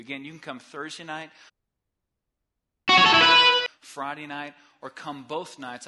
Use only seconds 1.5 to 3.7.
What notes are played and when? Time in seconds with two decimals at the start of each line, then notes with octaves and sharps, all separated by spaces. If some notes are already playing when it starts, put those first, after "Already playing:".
2.89 F#4
2.97 C#5
3.06 A4
3.14 E4
3.22 B4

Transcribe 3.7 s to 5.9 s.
Friday night, or come both nights.